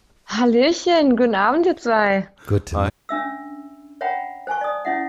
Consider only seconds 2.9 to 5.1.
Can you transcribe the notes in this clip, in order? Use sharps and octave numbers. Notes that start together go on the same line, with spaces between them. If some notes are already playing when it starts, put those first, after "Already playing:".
C#4 D4 E5 E6
C#5 E5 F#5 G5 A#5 B5
C5 G#5 A5 C#6
D5 D#6
C#4 E4 E5 F#5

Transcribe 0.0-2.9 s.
Hallöchen, guten Abend ihr zwei. Guten Hi.